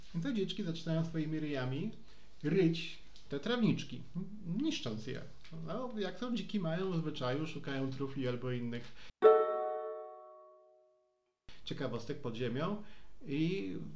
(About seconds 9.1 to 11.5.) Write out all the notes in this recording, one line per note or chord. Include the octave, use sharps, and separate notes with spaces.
F#4 A4 D#5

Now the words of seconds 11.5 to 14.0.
ciekawostek pod ziemią i